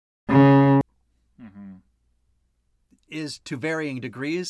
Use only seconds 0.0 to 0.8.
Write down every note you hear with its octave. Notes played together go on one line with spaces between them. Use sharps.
C#3